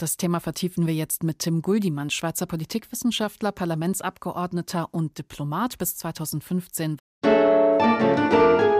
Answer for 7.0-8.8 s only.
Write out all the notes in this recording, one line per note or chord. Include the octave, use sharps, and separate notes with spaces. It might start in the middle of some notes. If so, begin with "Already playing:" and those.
F#3 A3 D4 G#4 E5
A#3 D5 A5
C#3 F3 G3 A3
D4
F2 A3 D4 A#4 D5 A5
G#4 G#5